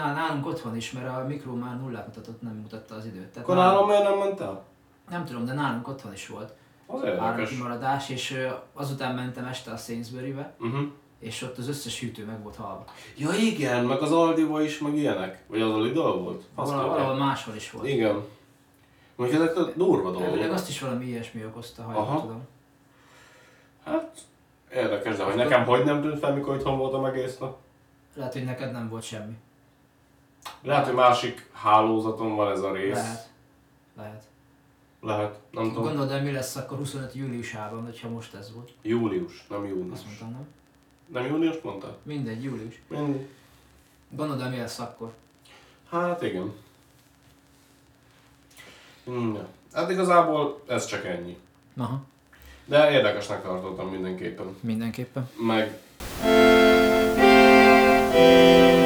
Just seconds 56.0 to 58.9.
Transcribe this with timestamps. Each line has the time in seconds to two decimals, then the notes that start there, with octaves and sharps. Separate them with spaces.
56.22 A3 C4 F4 A4 E5
57.16 A3 C4 G4 C5 F5
58.11 F3 C4 G4 B4 E5